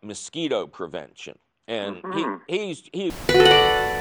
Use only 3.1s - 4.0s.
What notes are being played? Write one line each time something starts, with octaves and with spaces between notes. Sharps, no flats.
B4
F#4
A4
F#5
D5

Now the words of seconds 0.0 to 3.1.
mosquito prevention. And he, he's, he